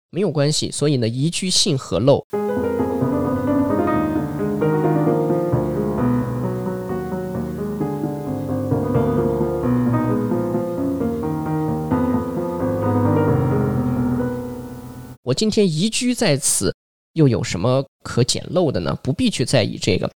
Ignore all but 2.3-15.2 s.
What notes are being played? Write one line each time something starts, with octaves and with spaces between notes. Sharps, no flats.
G#3 G#4
B4
F2
A#4
F2 G#4
A#3
F#1 B3
D4
G#1 B3
B3
F#2 D4
D4
G#3 D#4
F4
D#4
D#2
D3
G#3
D#3 A#4
F#4
D#3 F4
D4
F3 A#3
F3
D2
G#3
B1 B3
B1
F#3
F#3
D#2 F#4
F#3
D#2
G#3
D3 G#4
D3
G#1
G#1
D2 A#3
B3
D2 A#3
B3
F3 A#3
F3
B1 B3
A#2
D#4
G#3 B3
F3
F3
F#2
D#2 A#3
D#3
D#3
D#2
F2 B3
F2
F3
G#1
G#2 B3
B3
D#3 D4
A#4
F1
G#3
B2
B1
B4